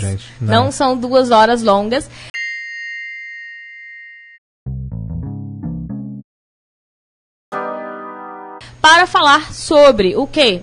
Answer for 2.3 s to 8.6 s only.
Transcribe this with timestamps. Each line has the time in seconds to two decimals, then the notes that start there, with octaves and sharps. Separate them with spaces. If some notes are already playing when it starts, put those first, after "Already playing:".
2.34 A#6 C7 F7
4.66 C2
4.92 A1
5.10 A#1 E2
5.23 G#2 C#3
5.63 C2 E3 A#3 D4
5.90 C3 G#3 C#4
7.52 G3 B3 D#4 G4